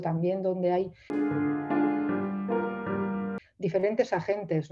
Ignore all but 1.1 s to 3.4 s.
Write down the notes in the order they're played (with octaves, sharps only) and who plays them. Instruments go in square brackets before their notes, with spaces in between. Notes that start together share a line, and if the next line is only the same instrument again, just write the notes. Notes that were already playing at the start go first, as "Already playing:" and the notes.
Already playing: [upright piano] D3 G#3 D4 F4 G#4
D3
G#3 D4 F4 G#4
G3
A#3 F4 A#4
G3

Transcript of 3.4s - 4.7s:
diferentes agentes,